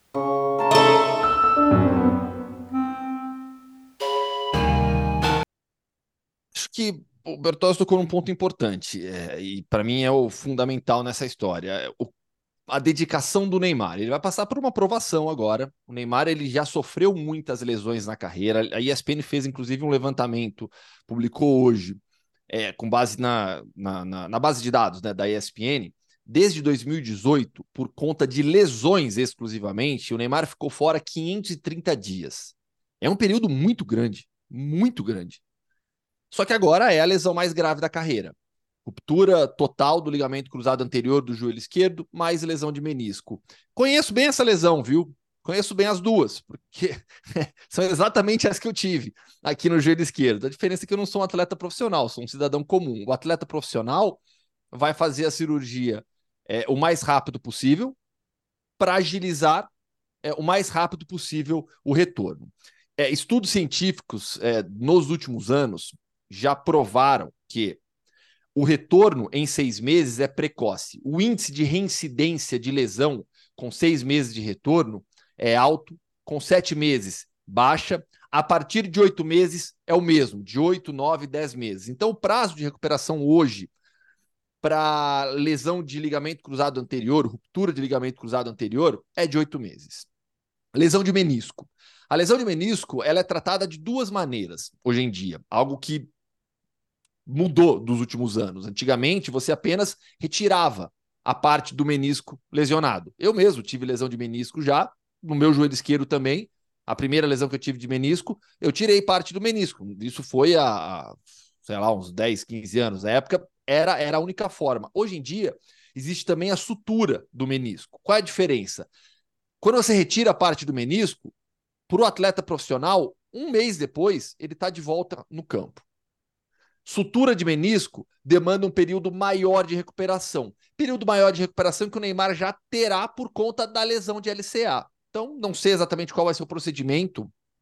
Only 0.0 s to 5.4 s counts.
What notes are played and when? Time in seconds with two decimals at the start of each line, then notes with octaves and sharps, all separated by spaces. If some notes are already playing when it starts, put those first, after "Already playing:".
0.14 C#3 C#6
0.59 A#4 A5 C6
0.71 A3 D#4 A4 D5
1.23 E6
1.44 E6
1.56 D4
1.71 F#2
1.84 C4
1.97 B3
2.71 C4
4.00 G#4 C#5 F5 B5
4.53 D2 C3 D#3 G3 A#3 G#5
5.22 D#3 A#4 F#5 A5